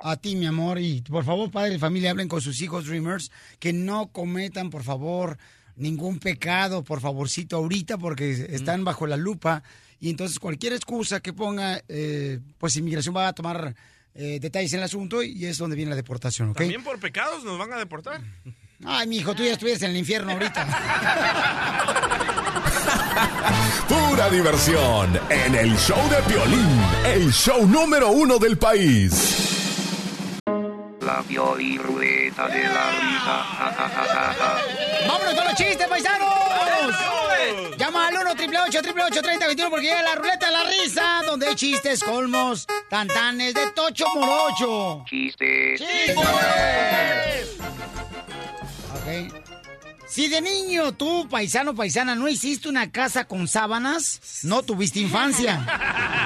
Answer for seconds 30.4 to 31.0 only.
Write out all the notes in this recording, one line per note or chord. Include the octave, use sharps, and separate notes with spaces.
G#3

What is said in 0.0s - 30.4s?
A ti, mi amor, y por favor, padre y familia, hablen con sus hijos Dreamers, que no cometan, por favor, ningún pecado, por favorcito, ahorita, porque están bajo la lupa, y entonces cualquier excusa que ponga, eh, pues inmigración va a tomar eh, detalles en el asunto, y es donde viene la deportación, ¿ok? También por pecados nos van a deportar. Ay, mi hijo, tú ya estuvieras en el infierno ahorita. Pura diversión en el show de Piolín, el show número uno del país.